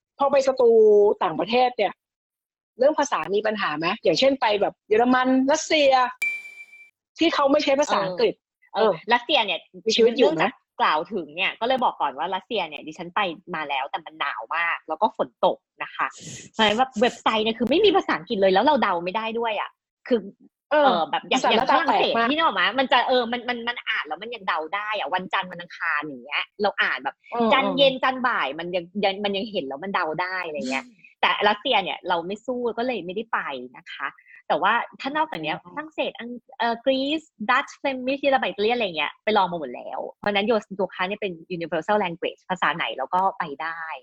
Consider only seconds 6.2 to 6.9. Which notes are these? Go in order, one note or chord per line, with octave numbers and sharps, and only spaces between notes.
D7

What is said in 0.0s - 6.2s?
พอไปสตูต่างประเทศเนี่ยเรื่องภาษามีปัญหาไหมอย่างเช่นไปแบบเยอรมันรัสเซีย